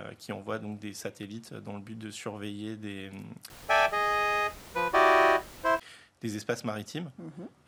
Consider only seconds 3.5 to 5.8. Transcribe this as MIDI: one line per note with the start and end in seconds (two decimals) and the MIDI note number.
3.69 3.86 69
3.69 3.86 74
3.69 3.86 76
3.69 3.86 79
3.69 3.86 80
3.92 4.47 68
3.92 4.47 75
4.75 4.88 53
4.75 4.88 71
4.93 5.36 64
4.93 5.36 66
4.93 5.36 67
4.93 5.36 74
4.93 5.36 75
5.64 5.74 64
5.64 5.74 72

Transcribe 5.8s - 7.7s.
des espaces maritimes. Mhm.